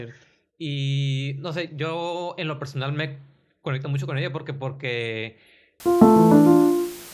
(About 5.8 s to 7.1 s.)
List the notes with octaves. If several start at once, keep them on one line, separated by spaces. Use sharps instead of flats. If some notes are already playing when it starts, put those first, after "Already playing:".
F4
A3
E3
D4
F4